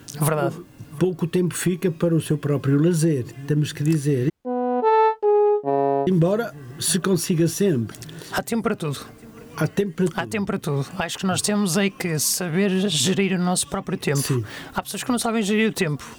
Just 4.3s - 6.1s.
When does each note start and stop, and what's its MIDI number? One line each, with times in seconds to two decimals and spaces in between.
4.46 4.83 59
4.83 5.10 69
5.23 5.55 68
5.65 6.03 49